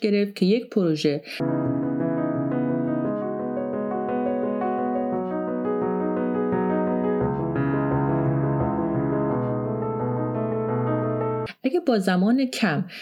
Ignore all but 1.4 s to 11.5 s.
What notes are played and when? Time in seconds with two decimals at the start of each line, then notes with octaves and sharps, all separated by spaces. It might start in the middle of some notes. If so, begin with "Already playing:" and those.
Already playing: C#3 E3 B3
1.48 D#4
1.66 C#3
1.83 B3
2.00 E3
2.17 D#4
2.35 C#3
2.51 B3
2.70 E3
2.87 D#4
3.05 G#3
3.22 F#4
3.39 B3
3.56 C#5
3.73 G#3
3.91 F#4
4.08 B3
4.26 C#5
4.43 G#3
4.61 F#4
4.78 B3
4.95 C#5
5.12 F#3
5.31 D#4
5.47 B3
5.65 G#4
5.82 F#3
6.00 D#4
6.16 B3
6.35 G#4
6.52 F#3
6.70 D#4
6.87 B3
7.04 G#4
7.21 C#2
7.39 E3
7.55 C#3
7.73 G#3
7.91 C#2
8.09 E3
8.26 C#3
8.43 G#3
8.60 C#2
8.78 E3
8.94 C#3
9.12 G#3
9.30 B2
9.48 D#4
9.65 A3
9.82 A4
9.99 B2
10.17 D#4
10.34 A3
10.52 A4
10.68 B2
10.87 D#4
11.03 A3
11.21 A4